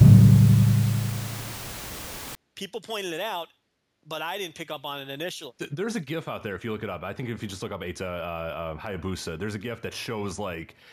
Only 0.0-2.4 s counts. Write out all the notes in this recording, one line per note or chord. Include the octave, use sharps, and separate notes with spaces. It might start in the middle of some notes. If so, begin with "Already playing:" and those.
A2 C#3 F#3 G3